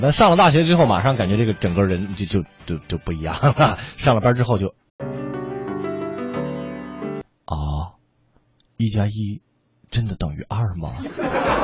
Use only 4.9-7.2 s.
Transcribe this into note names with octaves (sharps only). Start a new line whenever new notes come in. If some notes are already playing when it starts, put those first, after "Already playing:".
C#2 B2 G3 C#4
D4
F#4
G4
G2 D3 G3 F#4
E4
E4
B3
D2 D3 F#3 B3
D3 G3 A3